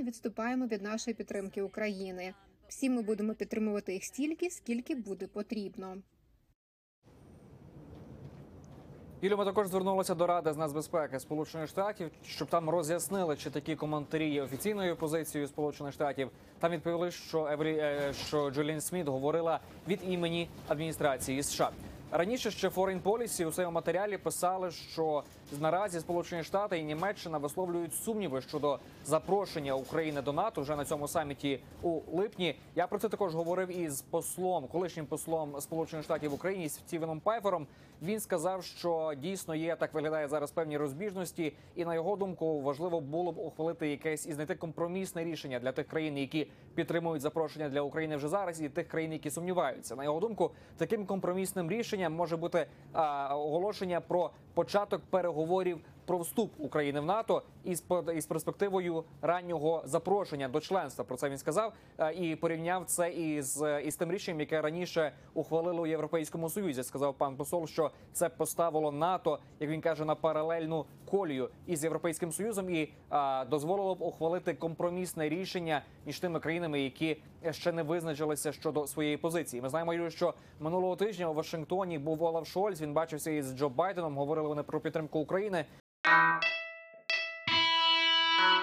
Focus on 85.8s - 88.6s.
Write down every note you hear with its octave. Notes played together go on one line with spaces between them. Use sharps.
E3 D#4
E5
E5
E4
F#3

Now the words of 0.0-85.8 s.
відступаємо від нашої підтримки України. Всі ми будемо підтримувати їх стільки, скільки буде потрібно. Юлі, ми також звернулися до Ради з нацбезпеки Сполучених Штатів, щоб там роз'яснили, чи такі коментарі є офіційною позицією Сполучених Штатів. Там відповіли, що Евелі е, що Джолін Сміт говорила від імені адміністрації США. Раніше ще Foreign Policy у своєму матеріалі писали, що наразі Сполучені Штати і Німеччина висловлюють сумніви щодо запрошення України до НАТО вже на цьому саміті у липні. Я про це також говорив із послом, колишнім послом Сполучених Штатів Україні Стівеном Пайфером. Він сказав, що дійсно є так виглядає зараз певні розбіжності, і на його думку важливо було б ухвалити якесь і знайти компромісне рішення для тих країн, які підтримують запрошення для України вже зараз, і тих країн, які сумніваються. На його думку, таким компромісним рішенням може бути а, оголошення про початок переговорів договорів про вступ України в НАТО із із перспективою раннього запрошення до членства. Про це він сказав е, і порівняв це із, із тим рішенням, яке раніше ухвалили у Європейському Союзі. Сказав пан посол, що це поставило НАТО, як він каже, на паралельну колію із європейським союзом і а, дозволило б ухвалити компромісне рішення між тими країнами, які ще не визначилися щодо своєї позиції. Ми знаємо, що минулого тижня у Вашингтоні був Олаф Шольц. Він бачився із Джо Байденом. Говорили вони про підтримку України.